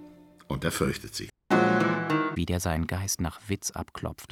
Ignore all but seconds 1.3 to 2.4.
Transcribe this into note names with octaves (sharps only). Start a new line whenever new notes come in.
A#2 F3 F#3 G#3
E3
D#3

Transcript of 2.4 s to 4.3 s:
Wie der seinen Geist nach Witz abklopft.